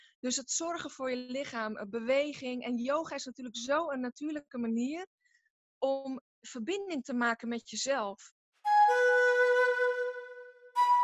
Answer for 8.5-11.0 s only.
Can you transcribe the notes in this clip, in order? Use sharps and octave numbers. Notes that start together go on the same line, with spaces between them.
G#5
B4
B5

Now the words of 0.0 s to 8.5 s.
Dus het zorgen voor je lichaam, eh, beweging. En yoga is natuurlijk zo een natuurlijke manier om verbinding te maken met jezelf.